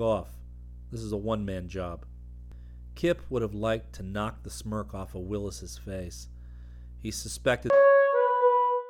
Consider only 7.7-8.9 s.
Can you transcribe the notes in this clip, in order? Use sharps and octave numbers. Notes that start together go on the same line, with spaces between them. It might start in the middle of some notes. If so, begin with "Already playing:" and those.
Already playing: C#5
B4
B4